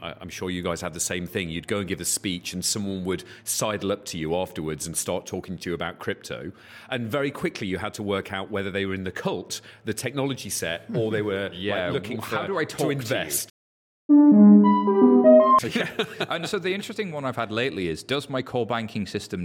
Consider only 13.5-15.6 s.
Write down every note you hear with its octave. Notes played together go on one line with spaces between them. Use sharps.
D4
G#3
B5
G4
B3
D#5
C6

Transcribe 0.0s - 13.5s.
I, I'm sure you guys had the same thing. You'd go and give a speech, and someone would sidle up to you afterwards and start talking to you about crypto. And very quickly, you had to work out whether they were in the cult, the technology set, or they were yeah, like, looking for how do I talk to invest.